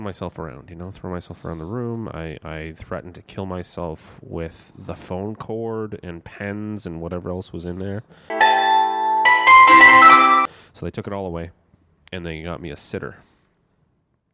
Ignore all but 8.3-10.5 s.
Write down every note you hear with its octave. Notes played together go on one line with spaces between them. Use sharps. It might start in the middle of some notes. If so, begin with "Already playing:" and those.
Already playing: A3 E4 G4
A5
B5
C6
C4 E4 G4 C6
B5
C6
E6
D6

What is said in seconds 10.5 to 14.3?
So they took it all away, and they got me a sitter.